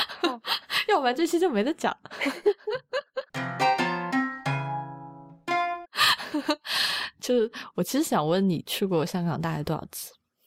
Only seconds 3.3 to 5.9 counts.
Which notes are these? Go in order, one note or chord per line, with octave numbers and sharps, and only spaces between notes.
C3 E3 F3
G4 C5 G5 A#5
F3 B3 F4 C#5 A5 A#5
C4
C#3 E3 G#5
F4 F5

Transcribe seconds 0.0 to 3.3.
要不然这期就没得讲。